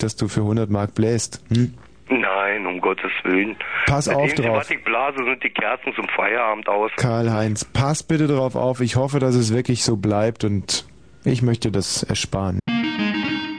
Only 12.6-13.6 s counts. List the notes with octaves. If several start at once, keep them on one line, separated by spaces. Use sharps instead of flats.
A#3
D#4
G#3
D#4
C#4
D#4